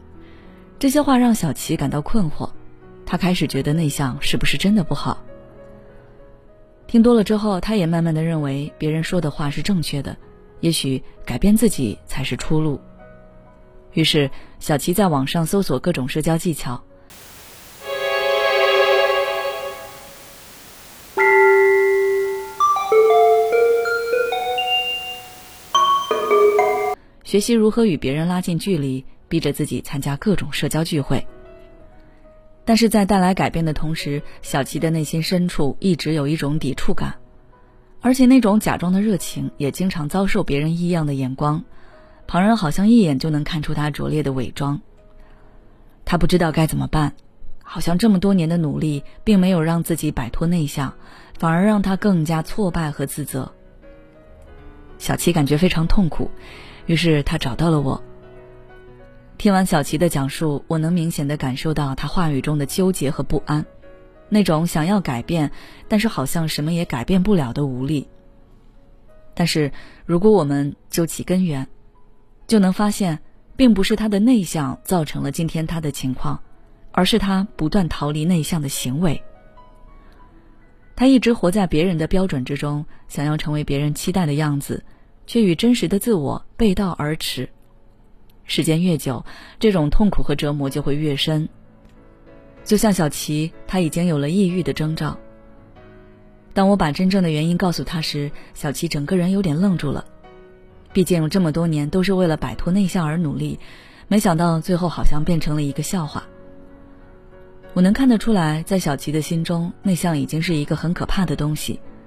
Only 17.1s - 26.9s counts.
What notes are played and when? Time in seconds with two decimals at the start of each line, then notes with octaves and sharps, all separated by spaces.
17.84 G4 G#4 C5 C#5 E5 C#6
21.17 G4 A5 F6 B6 C7
22.60 D6
22.76 G5
22.92 A4
23.10 F5
23.52 A#4
23.85 F6
24.13 B4
24.32 F#5
24.58 F7
25.75 C#6
26.11 A4
26.31 G#4
26.59 F#5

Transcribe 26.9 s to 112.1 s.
学习如何与别人拉近距离，逼着自己参加各种社交聚会。但是在带来改变的同时，小琪的内心深处一直有一种抵触感。而且那种假装的热情也经常遭受别人异样的眼光，旁人好像一眼就能看出他拙劣的伪装。他不知道该怎么办，好像这么多年的努力并没有让自己摆脱内向，反而让他更加挫败和自责。小七感觉非常痛苦，于是他找到了我。听完小琪的讲述，我能明显的感受到他话语中的纠结和不安。那种想要改变，但是好像什么也改变不了的无力。但是，如果我们究其根源，就能发现，并不是他的内向造成了今天他的情况，而是他不断逃离内向的行为。他一直活在别人的标准之中，想要成为别人期待的样子，却与真实的自我背道而驰。时间越久，这种痛苦和折磨就会越深。就像小琪，他已经有了抑郁的征兆。当我把真正的原因告诉他时，小琪整个人有点愣住了。毕竟这么多年都是为了摆脱内向而努力，没想到最后好像变成了一个笑话。我能看得出来，在小琪的心中，内向已经是一个很可怕的东西，